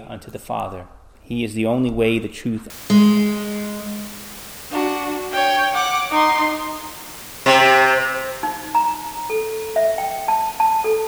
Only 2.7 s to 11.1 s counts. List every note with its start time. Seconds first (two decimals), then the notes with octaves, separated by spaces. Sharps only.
2.90 G#3
4.71 D4 F#4
5.32 C#5 G5
5.75 F#5 D6
6.11 D#4 C6
7.46 C3
8.43 D#4
8.75 A#5
9.30 A4
9.76 E5
9.98 G5
10.28 A5
10.60 A5
10.84 A4